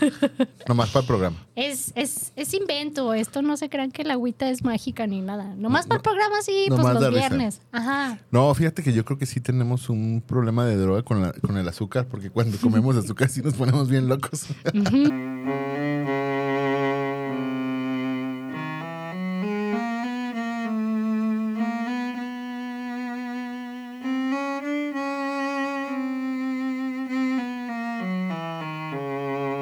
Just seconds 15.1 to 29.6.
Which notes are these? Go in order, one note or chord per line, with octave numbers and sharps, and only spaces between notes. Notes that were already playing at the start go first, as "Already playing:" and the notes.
Already playing: C3
C#3
D3
C#3
C3
D#3
E3
F#3
G#3
A#3
B3
A#3
A3
A#3
B3
B3
C4
C#4
D4
C#4
C4
C4
B3
A#3
F#3
E3
D#3
C#3